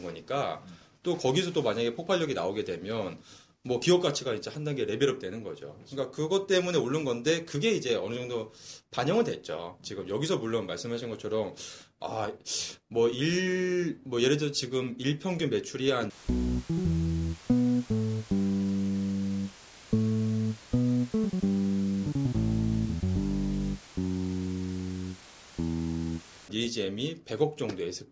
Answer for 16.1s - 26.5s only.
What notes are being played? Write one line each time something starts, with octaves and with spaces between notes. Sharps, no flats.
B1 B2
E3
F#3
E2 E3
B2 B3
A2 A3
G2 G3
A2 A3
B2 B3
A3
G3
F#3
G2 G3
D3
C#3
B2
A1 A2
E2
F#2
G1 G2
F#2
E2